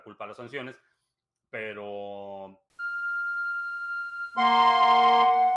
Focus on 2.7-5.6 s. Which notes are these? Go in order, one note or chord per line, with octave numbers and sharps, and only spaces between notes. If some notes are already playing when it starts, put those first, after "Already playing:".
F6
A#3 F#5 C6